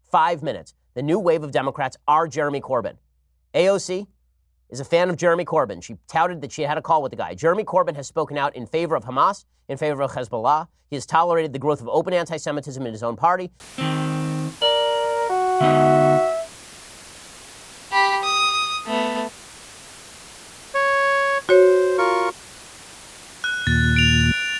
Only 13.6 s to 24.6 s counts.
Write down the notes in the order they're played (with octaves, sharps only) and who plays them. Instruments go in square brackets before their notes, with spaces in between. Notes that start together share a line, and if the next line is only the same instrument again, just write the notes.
[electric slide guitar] D#3 C4
[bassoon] A#4 [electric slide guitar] D5
[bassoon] F#4
[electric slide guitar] D3 B3 D#4 [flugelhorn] E5
[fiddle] G4 B5
D#6
A3 B3
[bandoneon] C#5
[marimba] F#4 C#5 [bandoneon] C5
[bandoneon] F4 A#4 C#6
[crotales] F#6
[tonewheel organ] D#2 A#2 [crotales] A6
[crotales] D7 F7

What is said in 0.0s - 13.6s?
Five minutes. The new wave of Democrats are Jeremy Corbyn. AOC, is a fan of Jeremy Corbyn. She touted that she had a call with the guy. Jeremy Corbyn has spoken out in favor of Hamas, in favor of Hezbollah. He has tolerated the growth of open anti Semitism in his own party.